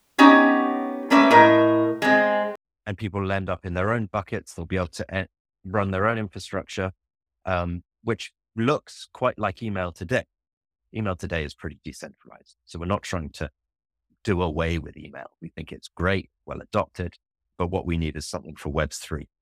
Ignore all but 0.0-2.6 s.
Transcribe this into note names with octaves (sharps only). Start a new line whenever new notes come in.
B3 C#4 D#4 G4
G3 A3 A#3 C#4 B4 E5
A2 A#4 D#5
G#3 C4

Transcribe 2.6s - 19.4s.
and people will end up in their own buckets. They'll be able to run their own infrastructure, um, which looks quite like email today. Email today is pretty decentralized. So we're not trying to do away with email. We think it's great, well adopted, but what we need is something for Web3.